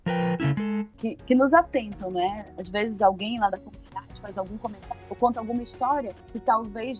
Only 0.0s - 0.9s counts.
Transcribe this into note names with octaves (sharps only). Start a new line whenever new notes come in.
F3 A#4 B4 G5
C#3 A3 C#4 E4
G#3 A4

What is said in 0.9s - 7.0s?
Que, que nos atentam, né? Às vezes alguém lá da comunidade faz algum comentário ou conta alguma história que talvez